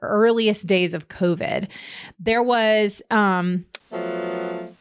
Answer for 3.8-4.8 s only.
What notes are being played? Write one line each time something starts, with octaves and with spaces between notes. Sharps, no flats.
F3 F#3 A3 B3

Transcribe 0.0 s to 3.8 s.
earliest days of COVID, there was um,